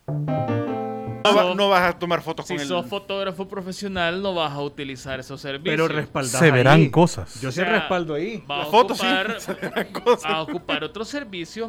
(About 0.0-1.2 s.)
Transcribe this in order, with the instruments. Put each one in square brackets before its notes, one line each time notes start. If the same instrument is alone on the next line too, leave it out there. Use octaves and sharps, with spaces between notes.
[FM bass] D3
[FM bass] D3 [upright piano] C4 D#4
[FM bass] A#2
[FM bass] A2 [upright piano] A#3 D4
[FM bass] A#2
[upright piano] A3 C4
[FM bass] A#2